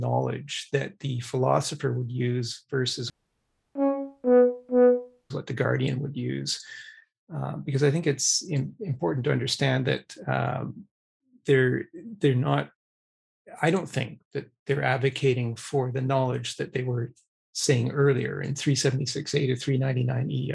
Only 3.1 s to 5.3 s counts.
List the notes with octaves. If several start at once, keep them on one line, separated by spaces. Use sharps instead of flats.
C#4
B3
B3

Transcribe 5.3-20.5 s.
what the guardian would use. Uh, because I think it's in, important to understand that um, they're they're not. I don't think that they're advocating for the knowledge that they were saying earlier in 376A to 399E.